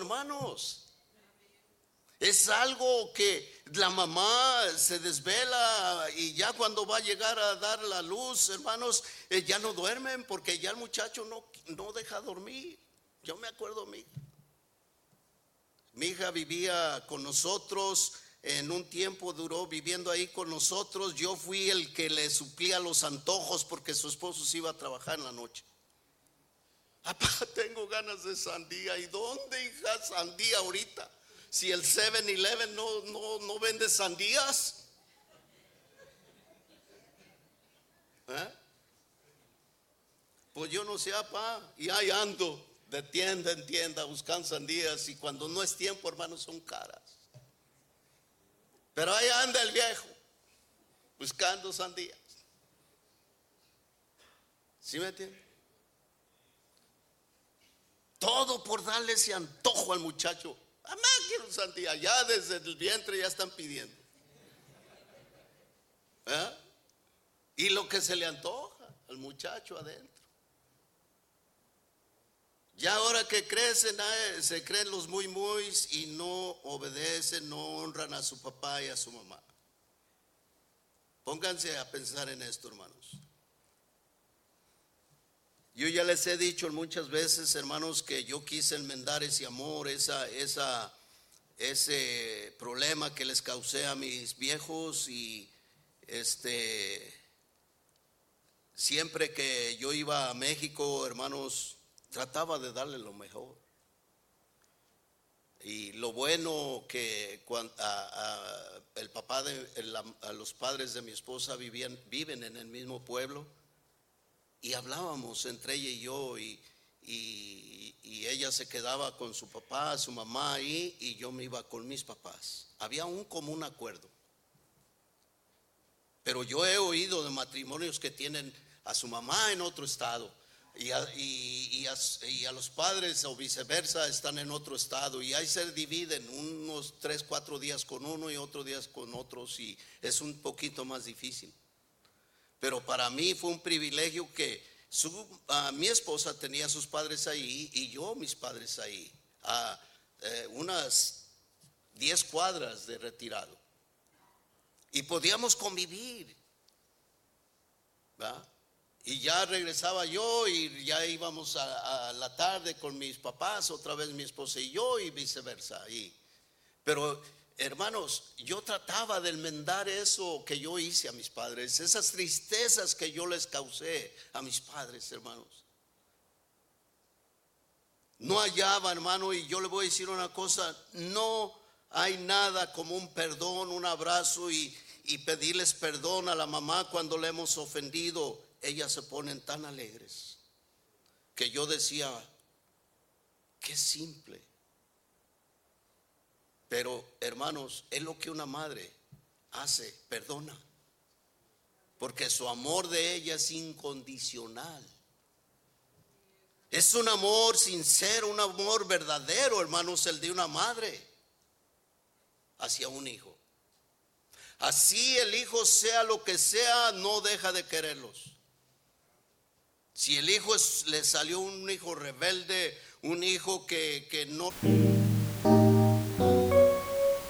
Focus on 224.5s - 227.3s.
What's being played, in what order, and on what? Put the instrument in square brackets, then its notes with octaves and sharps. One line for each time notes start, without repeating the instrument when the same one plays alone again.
[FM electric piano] A2 D#3 G3
A2 D#4 G4
F#2 B3 F#4
C#5 C#6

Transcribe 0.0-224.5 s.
hermanos. Es algo que la mamá se desvela y ya cuando va a llegar a dar la luz, hermanos, eh, ya no duermen porque ya el muchacho no, no deja dormir. Yo me acuerdo mi Mi hija vivía con nosotros, en un tiempo duró viviendo ahí con nosotros. Yo fui el que le suplía los antojos porque su esposo se iba a trabajar en la noche. Papá, tengo ganas de sandía. ¿Y dónde, hija, sandía ahorita? si el 7-Eleven no, no, no vende sandías? ¿Eh? Pues yo no sé, papá, y ahí ando de tienda en tienda buscando sandías y cuando no es tiempo, hermanos, son caras. Pero ahí anda el viejo buscando sandías. ¿Sí me entiende? Todo por darle ese antojo al muchacho Amá, quiero santidad. Ya desde el vientre ya están pidiendo. ¿Eh? Y lo que se le antoja al muchacho adentro. Ya ahora que crecen, se creen los muy muy y no obedecen, no honran a su papá y a su mamá. Pónganse a pensar en esto, hermanos. Yo ya les he dicho muchas veces, hermanos, que yo quise enmendar ese amor, esa, esa, ese problema que les causé a mis viejos y este siempre que yo iba a México, hermanos, trataba de darle lo mejor. Y lo bueno que cuando, el papá de los padres de mi esposa vivían, viven en el mismo pueblo y hablábamos entre ella y yo y, y, ella se quedaba con su papá, su mamá ahí y yo me iba con mis papás. Había un común acuerdo. Pero yo he oído de matrimonios que tienen a su mamá en otro estado y a, los padres o viceversa están en otro estado y ahí se dividen unos tres, cuatro días con uno y otros días con otros y es un poquito más difícil. Pero para mí fue un privilegio que mi esposa tenía sus padres ahí y yo mis padres ahí, a eh, unas diez cuadras de retirado. Y podíamos convivir. ¿verdad? Y ya regresaba yo y ya íbamos a, la tarde con mis papás, otra vez mi esposa y yo y viceversa. Y, pero hermanos, yo trataba de enmendar eso que yo hice a mis padres, esas tristezas que yo les causé a mis padres, hermanos. No hallaba, hermano, y yo le voy a decir una cosa, no hay nada como un perdón, un abrazo y, y pedirles perdón a la mamá cuando le hemos ofendido ellas se ponen tan alegres que yo decía, qué simple. Pero hermanos, es lo que una madre hace, perdona. Porque su amor de ella es incondicional. Es un amor sincero, un amor verdadero, hermanos, el de una madre hacia un hijo. Así el hijo sea lo que sea, no deja de quererlos. Si el hijo le salió un hijo rebelde, un hijo que, no